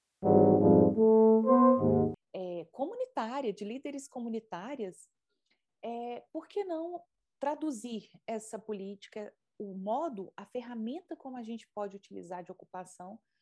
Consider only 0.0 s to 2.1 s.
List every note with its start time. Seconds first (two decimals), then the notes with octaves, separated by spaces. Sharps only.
0.24 G#1 G#2 E3 F#3 G3
0.60 F2 G#2 B2 F3 G3
0.97 A3
1.46 B3 C5
1.79 D#2 G#2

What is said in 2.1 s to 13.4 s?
é, comunitária, de líderes comunitárias, é, por que não traduzir essa política, o modo, a ferramenta como a gente pode utilizar de ocupação